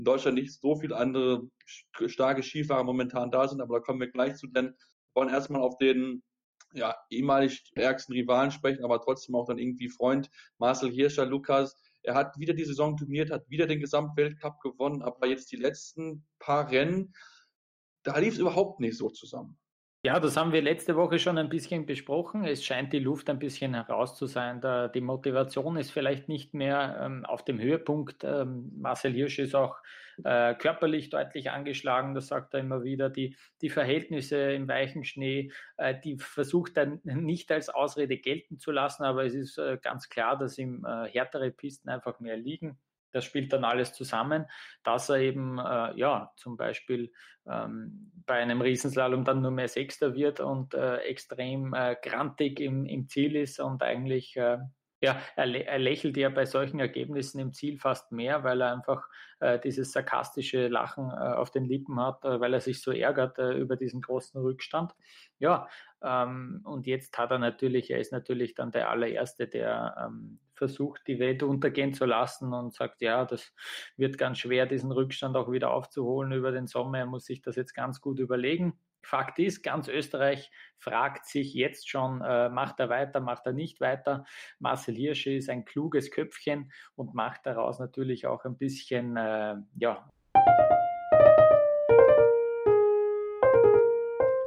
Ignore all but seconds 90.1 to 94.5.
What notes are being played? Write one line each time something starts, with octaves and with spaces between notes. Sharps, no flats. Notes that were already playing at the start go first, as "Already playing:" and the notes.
G5
F5
D#5
F5
D#5
D5
D#5
D#5
D5
A#4
C5
D5
A#4
G#4
C5
A#4
G#4
A#4
C5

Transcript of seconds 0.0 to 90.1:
Deutschland nicht so viele andere starke Skifahrer momentan da sind, aber da kommen wir gleich zu, denn wir wollen erstmal auf den ja, ehemalig ärgsten Rivalen sprechen, aber trotzdem auch dann irgendwie Freund Marcel Hirscher, Lukas. Er hat wieder die Saison dominiert, hat wieder den Gesamtweltcup gewonnen, aber jetzt die letzten paar Rennen, da lief es überhaupt nicht so zusammen. Ja, das haben wir letzte Woche schon ein bisschen besprochen. Es scheint die Luft ein bisschen heraus zu sein. Da die Motivation ist vielleicht nicht mehr ähm, auf dem Höhepunkt. Ähm, Marcel Hirsch ist auch äh, körperlich deutlich angeschlagen, das sagt er immer wieder. Die, die Verhältnisse im weichen Schnee, äh, die versucht er nicht als Ausrede gelten zu lassen, aber es ist äh, ganz klar, dass ihm äh, härtere Pisten einfach mehr liegen. Das spielt dann alles zusammen, dass er eben, äh, ja, zum Beispiel ähm, bei einem Riesenslalom dann nur mehr Sechster wird und äh, extrem äh, grantig im, im Ziel ist und eigentlich äh, ja, er, er lächelt ja bei solchen Ergebnissen im Ziel fast mehr, weil er einfach äh, dieses sarkastische Lachen äh, auf den Lippen hat, äh, weil er sich so ärgert äh, über diesen großen Rückstand. Ja, ähm, und jetzt hat er natürlich, er ist natürlich dann der allererste, der ähm, versucht, die Welt untergehen zu lassen und sagt, ja, das wird ganz schwer, diesen Rückstand auch wieder aufzuholen über den Sommer. Er muss sich das jetzt ganz gut überlegen. Fakt ist, ganz Österreich fragt sich jetzt schon, äh, macht er weiter, macht er nicht weiter. Marcel Hirsch ist ein kluges Köpfchen und macht daraus natürlich auch ein bisschen, äh, ja,